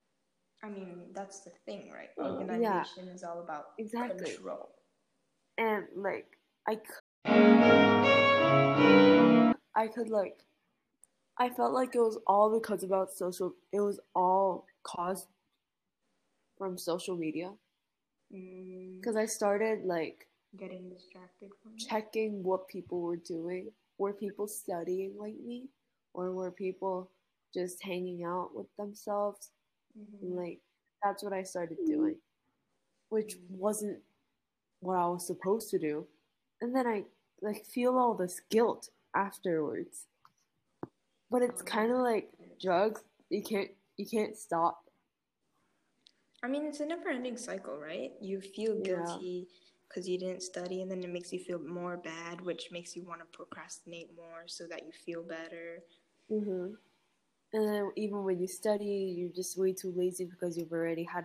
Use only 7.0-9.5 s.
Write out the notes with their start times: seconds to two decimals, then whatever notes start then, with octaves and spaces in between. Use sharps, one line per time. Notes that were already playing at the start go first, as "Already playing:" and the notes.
7.25 G#3 A#3 C#4
7.59 E2 G#2 A#4
8.02 C#5
8.40 C#3 E4
8.74 G2 A#4 B4
9.09 E3 A#3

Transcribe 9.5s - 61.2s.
I could like, I felt like it was all because about social. It was all caused from social media. Because mm. I started like getting distracted from checking what people were doing. Were people studying like me, or were people just hanging out with themselves. Mm-hmm. like that's what I started doing, which mm-hmm. wasn't what I was supposed to do. And then I like feel all this guilt afterwards. But it's oh, kind of like drugs. You can't you can't stop. I mean, it's a never-ending cycle, right? You feel guilty because yeah. you didn't study, and then it makes you feel more bad, which makes you want to procrastinate more so that you feel better. Mhm. And then even when you study, you're just way too lazy because you've already had